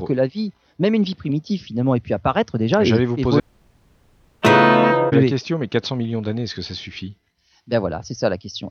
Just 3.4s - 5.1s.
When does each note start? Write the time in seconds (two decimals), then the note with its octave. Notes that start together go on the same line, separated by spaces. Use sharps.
4.45 C#3 E3 F3 A3 B3 D#4 B4